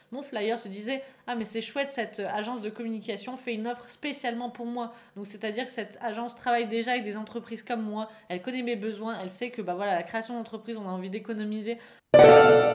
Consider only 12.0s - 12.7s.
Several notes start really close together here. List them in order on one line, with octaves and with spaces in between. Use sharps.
D5 F#5 A4 F5